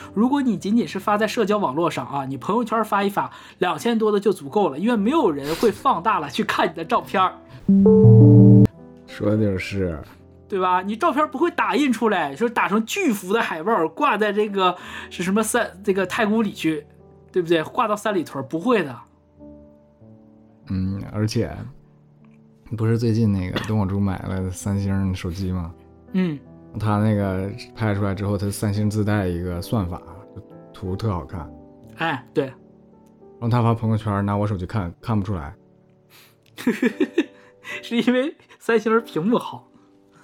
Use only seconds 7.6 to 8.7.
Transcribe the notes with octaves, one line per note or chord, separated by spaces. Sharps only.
G3
A4
A#2
D4
G3